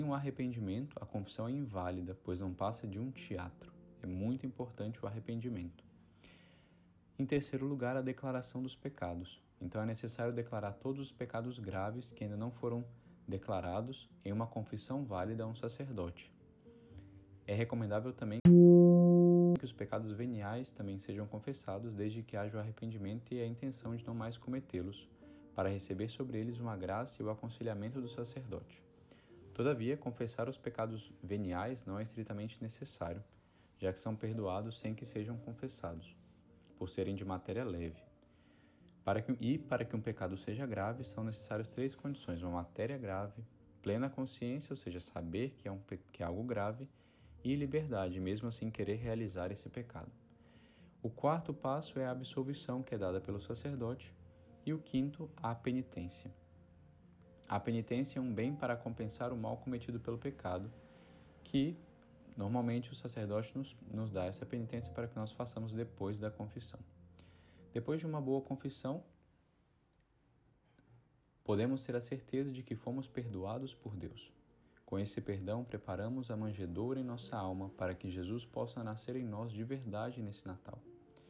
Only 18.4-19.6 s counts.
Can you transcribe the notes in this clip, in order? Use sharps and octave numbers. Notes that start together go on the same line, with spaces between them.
F3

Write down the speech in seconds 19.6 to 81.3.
que os pecados veniais também sejam confessados, desde que haja o arrependimento e a intenção de não mais cometê-los, para receber sobre eles uma graça e o aconselhamento do sacerdote. Todavia, confessar os pecados veniais não é estritamente necessário, já que são perdoados sem que sejam confessados, por serem de matéria leve. Para que, e para que um pecado seja grave, são necessárias três condições: uma matéria grave, plena consciência, ou seja, saber que é, um, que é algo grave, e liberdade, mesmo assim querer realizar esse pecado. O quarto passo é a absolvição, que é dada pelo sacerdote, e o quinto, a penitência. A penitência é um bem para compensar o mal cometido pelo pecado, que normalmente o sacerdote nos, nos dá essa penitência para que nós façamos depois da confissão. Depois de uma boa confissão, podemos ter a certeza de que fomos perdoados por Deus. Com esse perdão, preparamos a manjedoura em nossa alma para que Jesus possa nascer em nós de verdade nesse Natal.